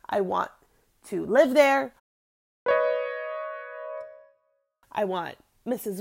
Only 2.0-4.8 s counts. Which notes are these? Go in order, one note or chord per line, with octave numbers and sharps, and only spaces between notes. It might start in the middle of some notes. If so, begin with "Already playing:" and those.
B4 C#5 D#5